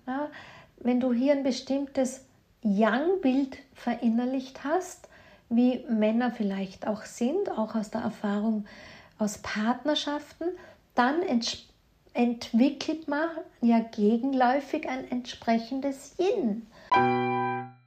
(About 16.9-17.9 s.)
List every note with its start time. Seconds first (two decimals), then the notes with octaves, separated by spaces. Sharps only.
16.92 B2 G5 B5